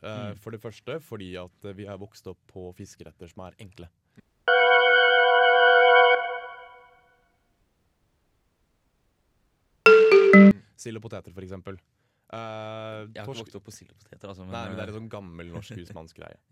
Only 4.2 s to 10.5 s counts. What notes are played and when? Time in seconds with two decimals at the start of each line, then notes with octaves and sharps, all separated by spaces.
4.48 B4 F5 F#5 C#6 F#6 G6
9.86 A4
10.12 G4
10.33 G3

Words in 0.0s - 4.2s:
Mm. For det første fordi at eh, vi er vokst opp på fiskeretter som er enkle.